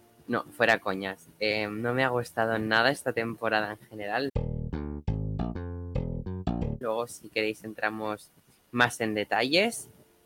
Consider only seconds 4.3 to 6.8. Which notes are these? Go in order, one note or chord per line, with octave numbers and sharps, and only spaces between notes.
D#1
D2
G#1
A#1
F2
E1
F#2
A#1
D1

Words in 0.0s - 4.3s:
No, fuera coñas. Eh, no me ha gustado nada esta temporada en general.